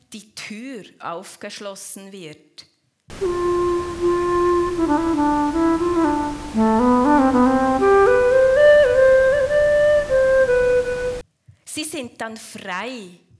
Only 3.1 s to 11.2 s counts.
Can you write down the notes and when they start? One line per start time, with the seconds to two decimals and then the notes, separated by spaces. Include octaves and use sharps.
3.21 G4
3.25 F4
4.01 F4
4.77 E4
4.88 D4
4.98 E4
5.16 D4
5.53 E4
5.79 F4
5.96 E4
6.04 D4
6.54 A3
6.80 B3
7.05 D4
7.19 C4
7.33 B3
7.46 C4
7.80 G4
8.07 B4
8.32 C5
8.57 D5
8.84 B4
8.95 C5
9.33 D5
9.40 C5
9.48 D5
10.09 C5
10.47 B4
10.84 B4